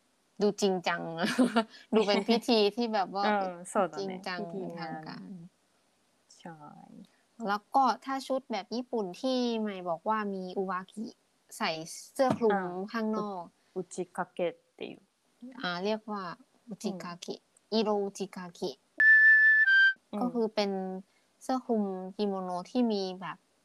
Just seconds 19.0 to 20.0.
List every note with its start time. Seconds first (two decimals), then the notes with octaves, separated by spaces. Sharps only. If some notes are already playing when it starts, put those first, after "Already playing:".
Already playing: A6
19.66 G6